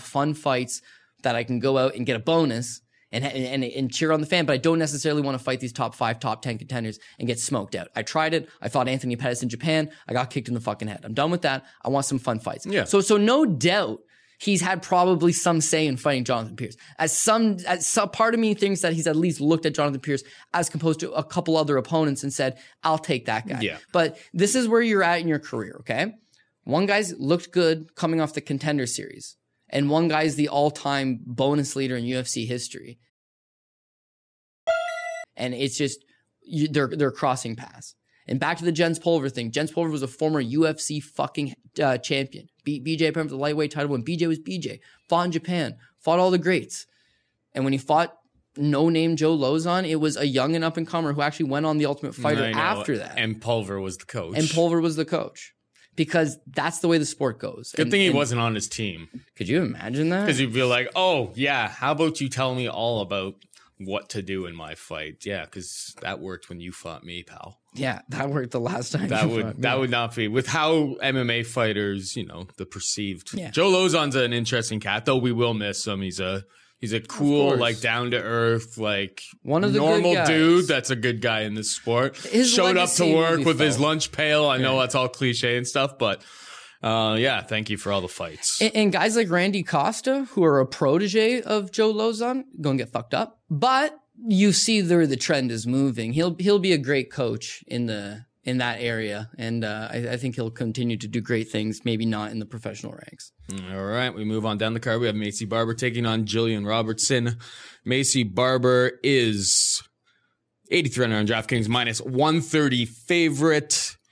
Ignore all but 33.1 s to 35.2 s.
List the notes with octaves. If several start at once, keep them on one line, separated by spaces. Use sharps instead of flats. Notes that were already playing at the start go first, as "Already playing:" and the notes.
E5 F5 F6
B6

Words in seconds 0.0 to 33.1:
fun fights that I can go out and get a bonus." And, and, and cheer on the fan, but I don't necessarily want to fight these top five, top 10 contenders and get smoked out. I tried it. I fought Anthony Pettis in Japan. I got kicked in the fucking head. I'm done with that. I want some fun fights. Yeah. So, so no doubt he's had probably some say in fighting Jonathan Pearce. As some, as some part of me thinks that he's at least looked at Jonathan Pearce as opposed to a couple other opponents and said, I'll take that guy. Yeah. But this is where you're at in your career. Okay. One guy's looked good coming off the contender series and one guy's the all-time bonus leader in UFC history.